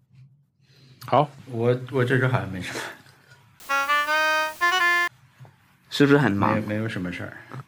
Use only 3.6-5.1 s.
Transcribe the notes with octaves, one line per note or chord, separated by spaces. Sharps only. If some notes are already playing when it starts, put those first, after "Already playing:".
C#4
D4
D#4
F4
F#4
F4